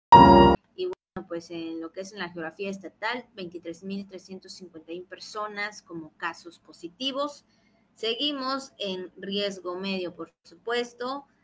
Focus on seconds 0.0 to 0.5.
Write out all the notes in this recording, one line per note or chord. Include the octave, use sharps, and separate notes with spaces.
C2 C3 F3 A#3 C#4 A#5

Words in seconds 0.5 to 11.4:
y bueno, pues en lo que es en la geografía estatal, 23.351 personas como casos positivos. Seguimos en riesgo medio, por supuesto,